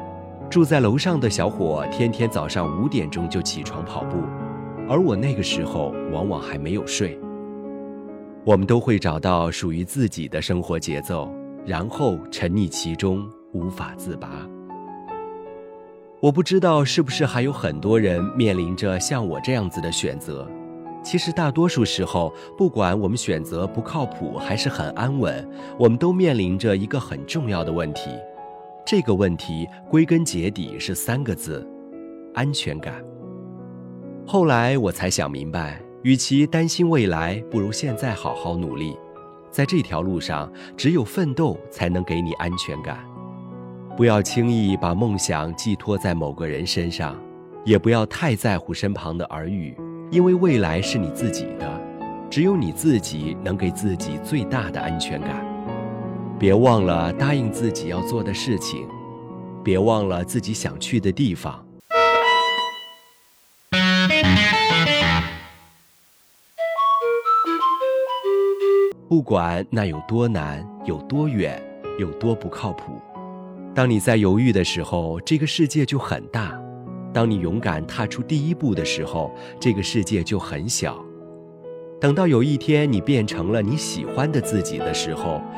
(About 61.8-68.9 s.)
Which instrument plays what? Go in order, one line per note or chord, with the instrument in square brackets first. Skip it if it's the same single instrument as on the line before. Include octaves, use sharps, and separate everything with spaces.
[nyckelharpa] A#4 E5
B5
[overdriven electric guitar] F#3
D#4
F#2
G#3
A4
E3
D4
E2
[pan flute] E5
C#6
A#4
E6
E4
C6
C5
B5
G4
G4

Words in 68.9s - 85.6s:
不管那有多难、有多远、有多不靠谱。当你在犹豫的时候，这个世界就很大。当你勇敢踏出第一步的时候，这个世界就很小。等到有一天你变成了你喜欢的自己的时候，